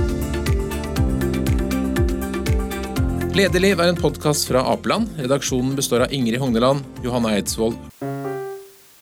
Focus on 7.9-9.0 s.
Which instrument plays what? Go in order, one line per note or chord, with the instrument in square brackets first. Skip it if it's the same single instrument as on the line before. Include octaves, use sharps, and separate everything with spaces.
[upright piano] C#3
G4